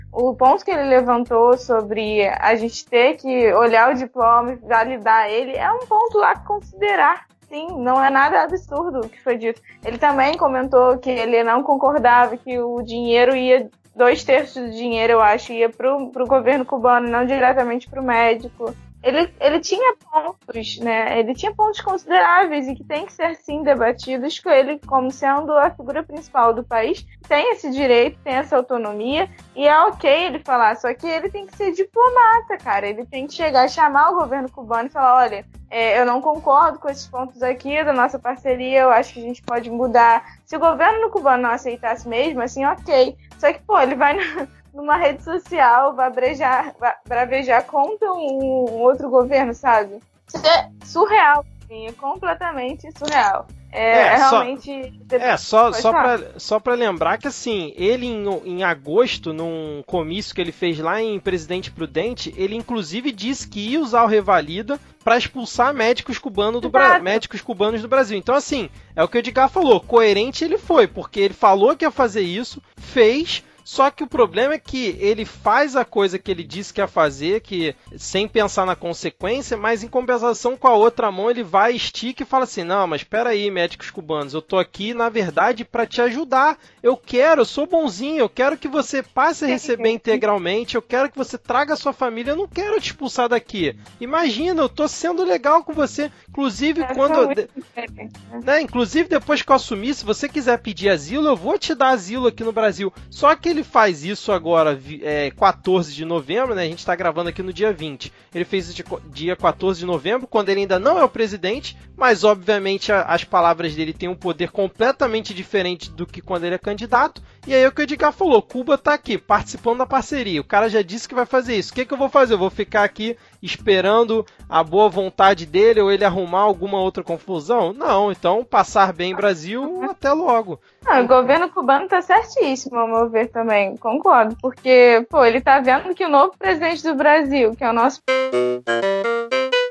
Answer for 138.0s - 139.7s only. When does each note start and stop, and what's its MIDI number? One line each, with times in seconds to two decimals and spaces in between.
138.08 138.27 60
138.33 138.54 47
138.68 138.82 46
138.82 139.02 55
139.04 139.22 58
139.32 139.46 60
139.53 139.66 71